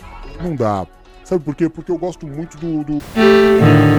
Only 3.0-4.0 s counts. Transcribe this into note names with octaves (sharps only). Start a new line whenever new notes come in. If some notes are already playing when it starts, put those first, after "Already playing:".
A3 G4
A2 D3 D#3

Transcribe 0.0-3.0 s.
não dá. Sabe por quê? Porque eu gosto muito do,